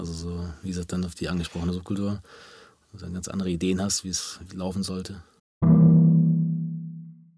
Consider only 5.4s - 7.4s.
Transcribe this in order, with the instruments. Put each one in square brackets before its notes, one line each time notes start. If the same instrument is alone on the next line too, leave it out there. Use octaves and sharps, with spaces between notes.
[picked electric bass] D#3 E3 G3 A#3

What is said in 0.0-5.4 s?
Also so, wie gesagt, dann auf die angesprochene Subkultur, wo du dann ganz andere Ideen hast, wie es laufen sollte.